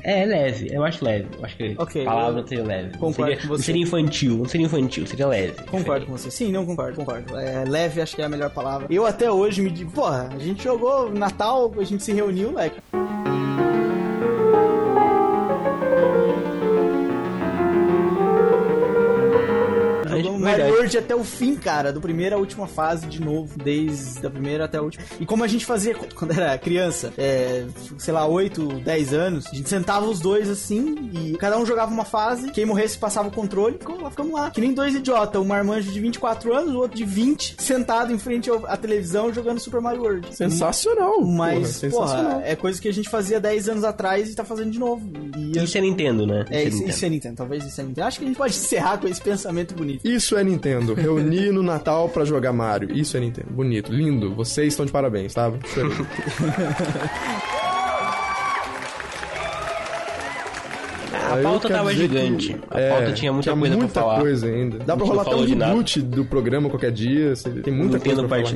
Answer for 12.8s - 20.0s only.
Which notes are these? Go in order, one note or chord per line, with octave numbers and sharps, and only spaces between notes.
G#3 F#4
G#3
C#3 F#4
G#3
D#3 F4
A3
F#3
A3
B2 A#4
F#3 A4
D#4 G#4
B2
C4 G4
E4 G#4
G4
E4
G#3
F3 C#5
D4 C#5
D4 C5
C5
F3
B4
F#3 A#4
D4 B4
D4
F#3 A4
C#4 F4
C#4
B2
F#3
F2 E4
F2 F4
G#3 F4
F3 F#4
F#3 F#4
G4
F#3
A4
F#3 A#4
F#3 B4
D#3 A#4
G3 B4
G3 A#4
B4
C3
A#4
G2 B4
G#3 A#4
G2 B4
A#4
G#3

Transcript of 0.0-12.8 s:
É, é leve, eu acho leve. Eu acho que Ok, a palavra seria leve. concordo seria, com você. Não seria infantil, não seria infantil, seria leve. Concordo com você. Sim, não concordo, concordo. É, leve acho que é a melhor palavra. Eu até hoje me digo, porra, a gente jogou Natal, a gente se reuniu, leque,